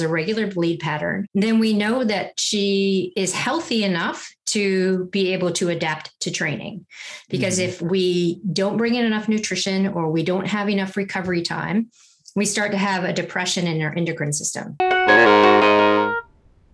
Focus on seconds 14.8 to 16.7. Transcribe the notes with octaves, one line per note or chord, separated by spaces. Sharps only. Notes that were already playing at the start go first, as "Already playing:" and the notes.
Already playing: F#4
F#5
G#2 C#5
A#2
G#2 A#4
F#4
G#2 D#4
A#4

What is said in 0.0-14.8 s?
a regular bleed pattern, then we know that she is healthy enough to be able to adapt to training. Because mm-hmm. if we don't bring in enough nutrition or we don't have enough recovery time, we start to have a depression in our endocrine system.